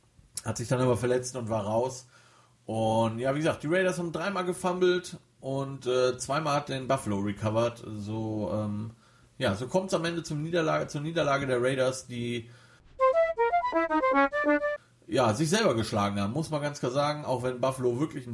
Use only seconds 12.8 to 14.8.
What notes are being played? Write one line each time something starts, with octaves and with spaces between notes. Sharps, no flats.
C5
E5
A#4
F5
B5
E4
D#4
C5
C#4
D5
D4
D5